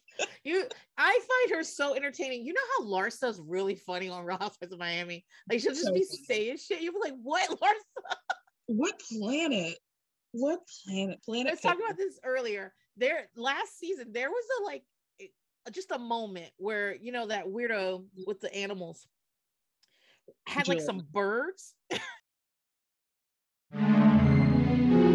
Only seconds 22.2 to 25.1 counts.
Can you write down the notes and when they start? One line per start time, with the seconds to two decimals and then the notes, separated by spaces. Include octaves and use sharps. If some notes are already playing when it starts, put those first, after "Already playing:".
23.70 D3 G#3 A3
24.11 E2 C#3 C7
24.50 B3
24.83 F3 F#4 G#4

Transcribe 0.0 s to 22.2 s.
You, I find her so entertaining. You know how Larsa's really funny on Real Housewives of Miami? Like she'll just So be funny. saying shit. You'll be like, "What, Larsa?" What planet What planet? Planet. Let's talk about this earlier. There last season, there was a like just a moment where you know that weirdo with the animals had like some birds.